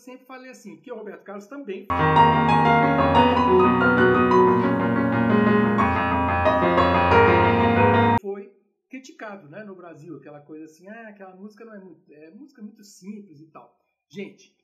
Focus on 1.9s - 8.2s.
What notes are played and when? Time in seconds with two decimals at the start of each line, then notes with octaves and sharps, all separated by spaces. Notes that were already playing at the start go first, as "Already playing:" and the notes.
Already playing: F2 C#6
1.99 D#3
2.16 A#3 A#5
2.32 A#3
2.49 D#3 G#5
2.65 A#3 F5
2.83 C#4
2.98 F2 C#5
3.15 B3 A#5
3.32 B3 B5
3.48 F#3
3.59 B2 D#6
3.81 B3 F6
3.97 B2 F#6
4.14 B2 D#6
4.31 F#3 B5
4.46 A#2
4.64 C#4
4.80 A#2
4.96 C#4
5.12 A#2
5.30 G#3
5.46 G#3
5.63 A#2
5.78 F2 C#6
5.96 F2
6.11 F2
6.28 F2
6.45 F2 D#5
6.62 F3
6.77 F2 C#5
6.94 F2
7.11 G#2 A#4
7.28 F3
7.44 A#3
7.60 A#3
7.76 G#2 B4
7.94 A#3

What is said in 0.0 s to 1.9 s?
sempre falei assim, que o Roberto Carlos também